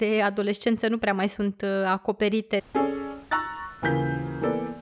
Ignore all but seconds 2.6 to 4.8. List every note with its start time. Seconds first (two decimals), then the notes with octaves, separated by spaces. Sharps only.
2.75 C#4 G#4 A4 C#5 D5
3.31 A#5 C#6 E6 F#6 A6
3.82 D#1 C#3 E3 A#3 G6 B6
4.41 E3 A#3 B3 A4 D5